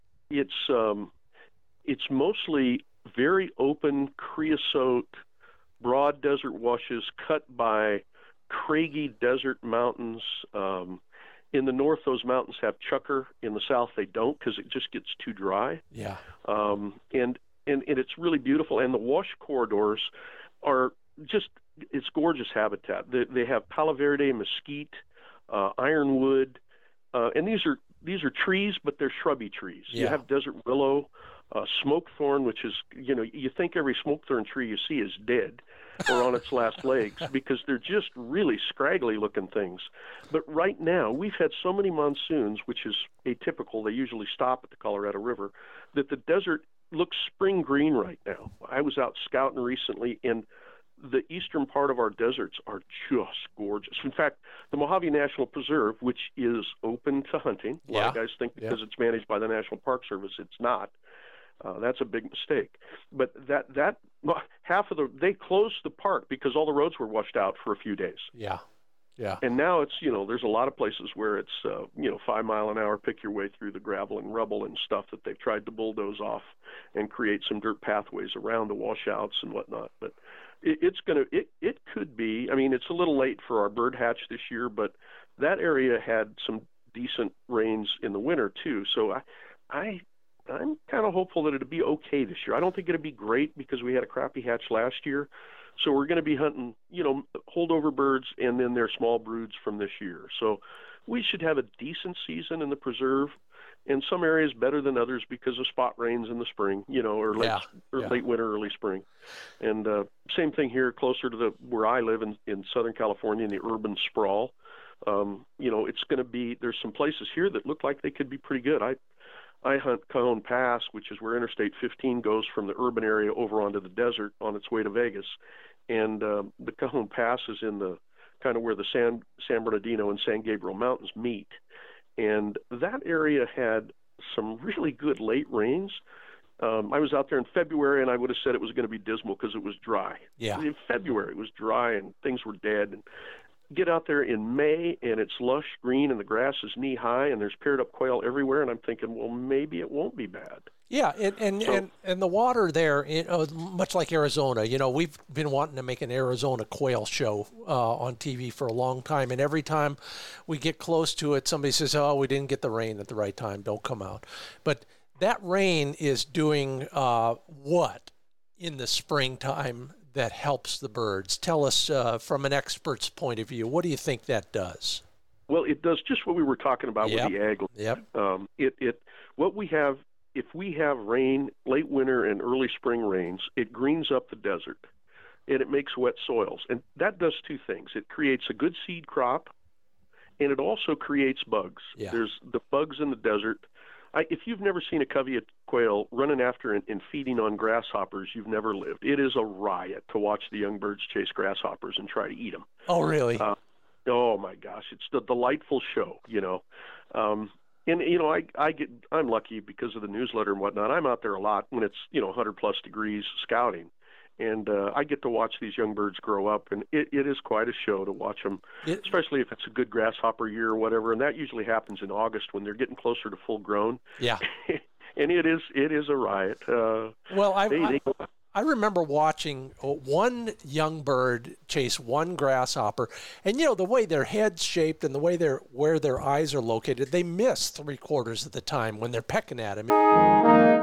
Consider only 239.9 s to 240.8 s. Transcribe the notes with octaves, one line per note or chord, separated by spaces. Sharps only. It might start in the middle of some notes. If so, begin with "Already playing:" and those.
Already playing: D#4 G#4
F2 D#3 G#3
F2 D#3 G#3 A#3 D#4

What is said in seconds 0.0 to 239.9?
it's um, it's mostly very open creosote, broad desert washes cut by craggy desert mountains. Um, in the north, those mountains have chukar. In the south, they don't because it just gets too dry Yeah. um, and, and and it's really beautiful. And the wash corridors are just it's gorgeous habitat. They, they have Palo Verde, mesquite, uh, ironwood, uh, and these are these are trees, but they're shrubby trees. You have desert willow, uh, smoke thorn, which is you know you think every smoke thorn tree you see is dead or on its last legs because they're just really scraggly looking things. But right now we've had so many monsoons, which is atypical. They usually stop at the Colorado River, that the desert looks spring green right now. I was out scouting recently and the eastern part of our deserts are just gorgeous. In fact, the Mojave National Preserve, which is open to hunting, a lot of guys think because it's managed by the National Park Service, it's not. Uh, that's a big mistake. But that that half of the they closed the park because all the roads were washed out for a few days. Yeah. Yeah. And now it's you know there's a lot of places where it's uh, you know five mile an hour pick your way through the gravel and rubble and stuff that they've tried to bulldoze off and create some dirt pathways around the washouts and whatnot. But it, it's gonna it it could be. I mean it's a little late for our bird hatch this year, but that area had some decent rains in the winter too. So I I I'm kind of hopeful that it'll be okay this year. I don't think it'll be great because we had a crappy hatch last year. So we're going to be hunting, you know, holdover birds and then their small broods from this year. So we should have a decent season in the preserve. In some areas better than others because of spot rains in the spring, you know, or late, Yeah, or yeah. late winter, early spring. And uh, same thing here, closer to the where I live in, in Southern California, in the urban sprawl. Um, you know, it's going to be. There's some places here that look like they could be pretty good. I I hunt Cajon Pass, which is where Interstate 15 goes from the urban area over onto the desert on its way to Vegas, and um, the Cajon Pass is in the kind of where the San San Bernardino and San Gabriel Mountains meet, and that area had some really good late rains. Um, I was out there in February, and I would have said it was going to be dismal because it was dry. Yeah. In February, it was dry and things were dead. And get out there in May, and it's lush green, and the grass is knee high, and there's paired up quail everywhere. And I'm thinking, well, maybe it won't be bad. Yeah, and and, and, and the water there, you know, much like Arizona, you know, we've been wanting to make an Arizona quail show uh, on TV for a long time, and every time we get close to it, somebody says, "Oh, we didn't get the rain at the right time. Don't come out." But that rain is doing uh, what in the springtime that helps the birds? Tell us uh, from an expert's point of view. What do you think that does? Well, it does just what we were talking about Yep. with the ag. Yep. Um, it it what we have if we have rain, late winter and early spring rains, it greens up the desert, and it makes wet soils, and that does two things. It creates a good seed crop, and it also creates bugs. Yeah. There's the bugs in the desert. I, if you've never seen a covey of quail running after and, and feeding on grasshoppers, you've never lived. It is a riot to watch the young birds chase grasshoppers and try to eat them. Oh, really? Uh, Oh my gosh, it's the delightful show, you know. Um, and you know, I I get I'm lucky because of the newsletter and whatnot. I'm out there a lot when it's you know 100 plus degrees scouting, and uh, I get to watch these young birds grow up, and it, it is quite a show to watch them, It- especially if it's a good grasshopper year or whatever. And that usually happens in August when they're getting closer to full grown, yeah. and it is it is a riot. Uh, Well, I, they, I they I remember watching uh, one young bird chase one grasshopper, and you know the way their head's shaped and the way their where their eyes are located, they miss three quarters of the time when they're pecking at him.